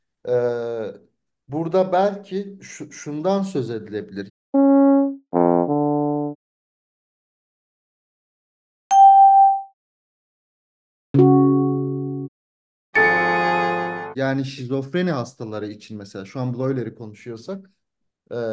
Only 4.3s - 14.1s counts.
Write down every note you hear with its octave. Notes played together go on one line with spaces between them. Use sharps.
C#4
F2
D3
G5
C#3 F#4
G#1 F3 G#4 A4 A6 C#7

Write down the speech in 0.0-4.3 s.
e, burada belki şu- şundan söz edilebilir.